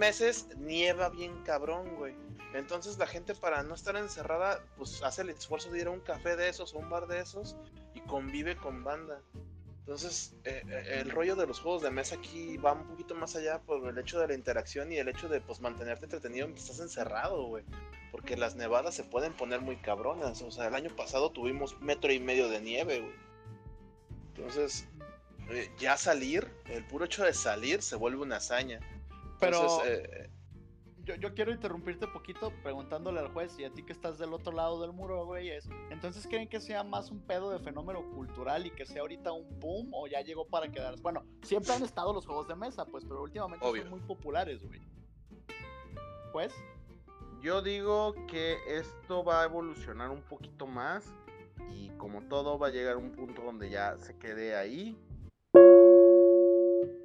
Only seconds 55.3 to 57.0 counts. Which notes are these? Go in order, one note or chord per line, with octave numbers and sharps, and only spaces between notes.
F4 C#5